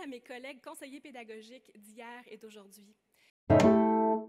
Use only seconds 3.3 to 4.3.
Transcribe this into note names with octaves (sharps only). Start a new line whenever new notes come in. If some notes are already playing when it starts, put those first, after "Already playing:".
A2 C#3 A3 D#4 C5 E5
A3 E4 G4 A4